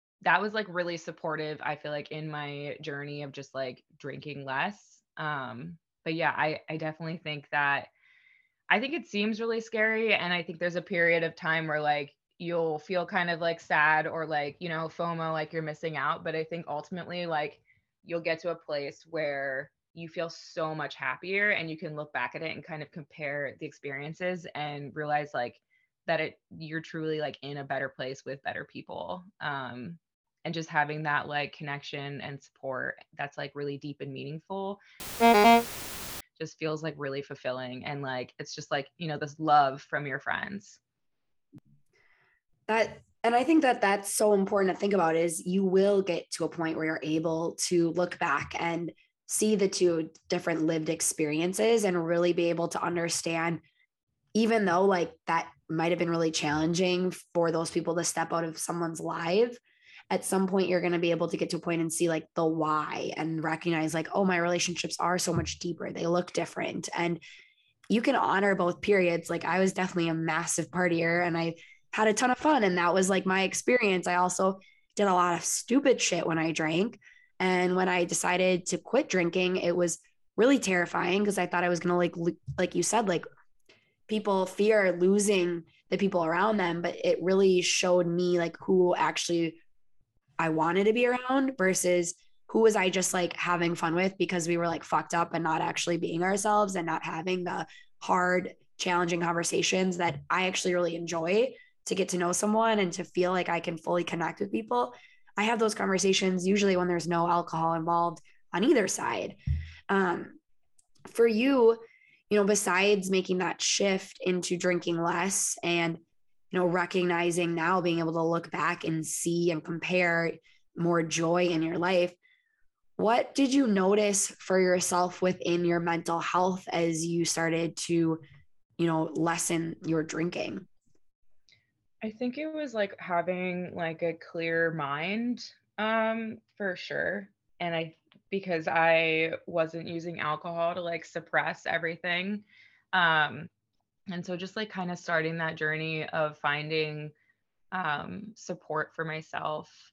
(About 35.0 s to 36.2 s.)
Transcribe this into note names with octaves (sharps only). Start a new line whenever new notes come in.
A#3
G#3
A#3